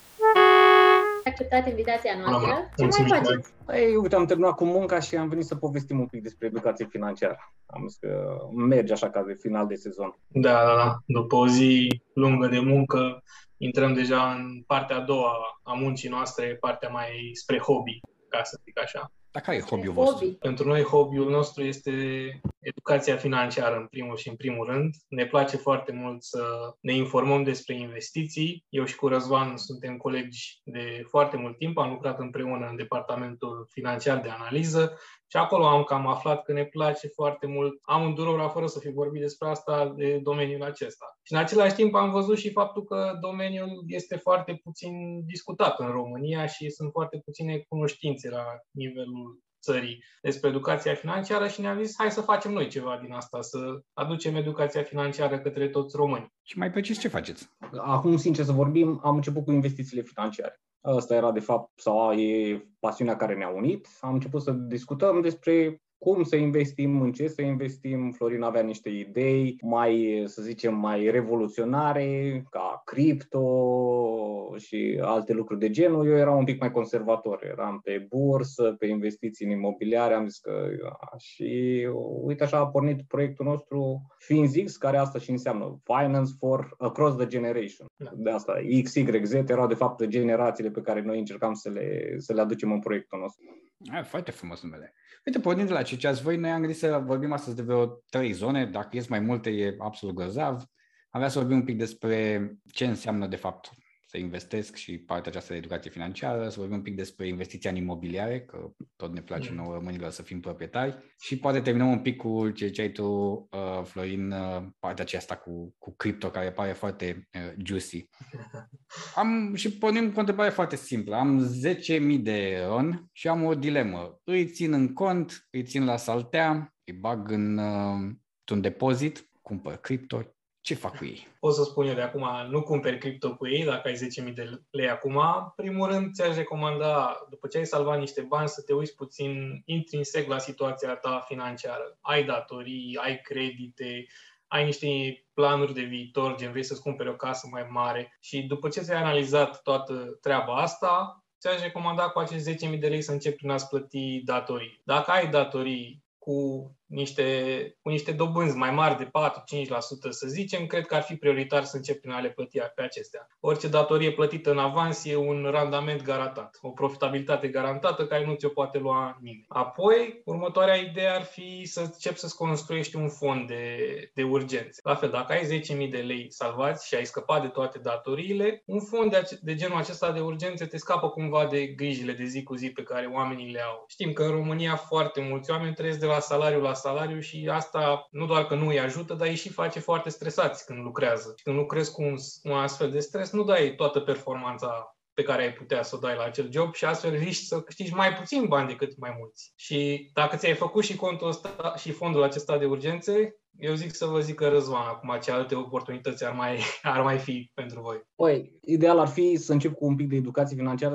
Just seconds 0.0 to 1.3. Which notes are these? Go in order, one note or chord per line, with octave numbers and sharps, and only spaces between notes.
A4
F#4 G#4